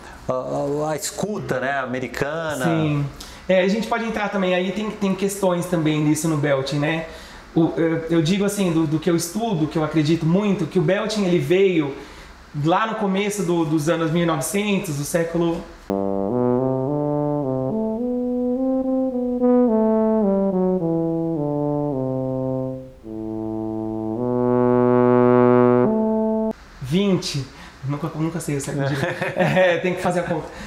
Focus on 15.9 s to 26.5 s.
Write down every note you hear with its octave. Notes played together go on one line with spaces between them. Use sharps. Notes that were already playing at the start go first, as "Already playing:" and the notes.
Already playing: G2
B2
C3
D3
C3
A3
B3
C4
C4
B3
B3
A3
G3
F#3
E3
D3
C3
A2
B2
A3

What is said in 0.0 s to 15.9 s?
o- a, a escuta, né, americana. Sim. É, a gente pode entrar também, aí tem, tem questões também nisso no belting, né? O- eu, eu digo assim, do, do que eu estudo, que eu acredito muito, que o belting ele veio lá no começo do- dos anos 1900, do século